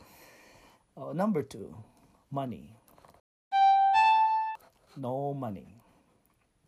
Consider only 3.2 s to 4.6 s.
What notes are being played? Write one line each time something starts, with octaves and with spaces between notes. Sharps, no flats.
G5
A5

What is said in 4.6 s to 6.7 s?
No money.